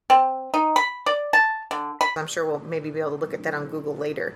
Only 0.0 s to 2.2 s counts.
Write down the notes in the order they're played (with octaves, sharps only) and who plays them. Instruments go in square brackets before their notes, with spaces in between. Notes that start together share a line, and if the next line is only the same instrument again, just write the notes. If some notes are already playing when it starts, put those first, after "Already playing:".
[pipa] C4
D#4
B5
D5
A5
D3
B5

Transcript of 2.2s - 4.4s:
I'm sure we'll maybe be able to look at that on Google later.